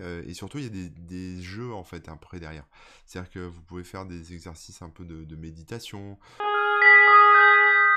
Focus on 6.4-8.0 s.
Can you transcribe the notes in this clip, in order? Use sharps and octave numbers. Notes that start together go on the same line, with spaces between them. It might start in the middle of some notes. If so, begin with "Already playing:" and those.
Already playing: G#4
F6
B6
D#6
G6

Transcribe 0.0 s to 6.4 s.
Euh, et surtout, il y a des, des, jeux en fait après derrière. C'est-à-dire que vous pouvez faire des exercices un peu de, de méditation